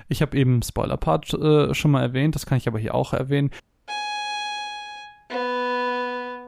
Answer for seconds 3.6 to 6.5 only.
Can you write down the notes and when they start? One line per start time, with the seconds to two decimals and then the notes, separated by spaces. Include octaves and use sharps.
3.89 G#5
5.30 B3